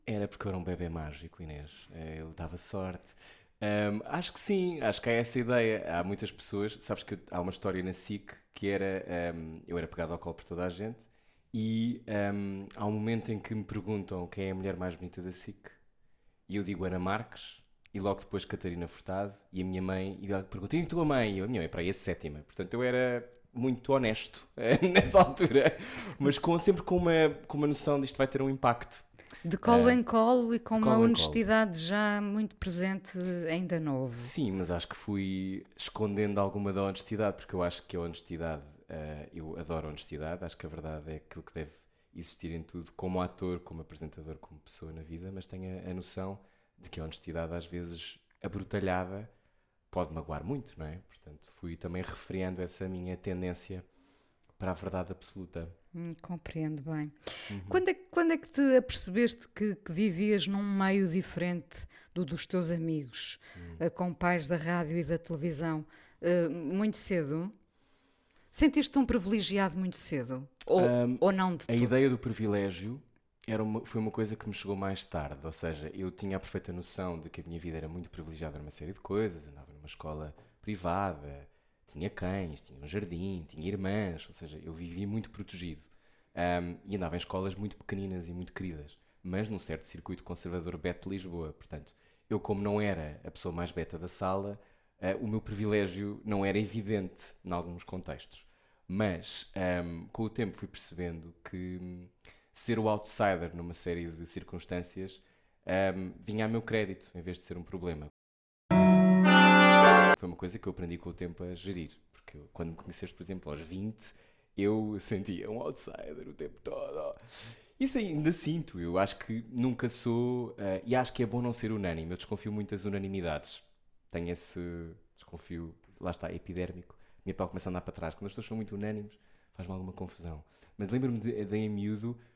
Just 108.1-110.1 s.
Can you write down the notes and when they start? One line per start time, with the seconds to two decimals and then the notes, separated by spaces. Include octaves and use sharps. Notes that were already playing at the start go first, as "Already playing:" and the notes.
108.71 F#3 E4
109.25 C4 D4 G#4
109.82 G4 A4 C5 C#5 F5 G5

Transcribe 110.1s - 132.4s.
Foi uma coisa que eu aprendi com o tempo a gerir. Porque eu, quando me conheceste, por exemplo, aos 20, eu sentia um outsider o tempo todo. Isso ainda sinto. Eu acho que nunca sou. Uh, e acho que é bom não ser unânime. Eu desconfio muito das unanimidades. Tenho esse. Desconfio. Lá está, epidérmico. Minha pele começa a andar para trás. Quando as pessoas são muito unânimes, faz-me alguma confusão. Mas lembro-me de, de em miúdo.